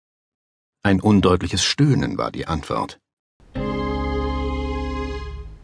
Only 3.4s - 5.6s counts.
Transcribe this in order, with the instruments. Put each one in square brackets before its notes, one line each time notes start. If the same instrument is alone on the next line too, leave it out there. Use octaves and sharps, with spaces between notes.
[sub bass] G#1 [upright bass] C#2 [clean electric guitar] C4 D4 [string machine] G#4 C6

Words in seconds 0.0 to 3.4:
Ein undeutliches Stöhnen war die Antwort.